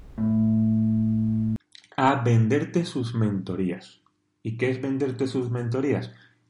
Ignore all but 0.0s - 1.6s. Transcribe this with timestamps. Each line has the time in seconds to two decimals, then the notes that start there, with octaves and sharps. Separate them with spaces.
0.18 A2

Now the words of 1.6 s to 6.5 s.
a venderte sus mentorías. ¿Y qué es venderte sus mentorías?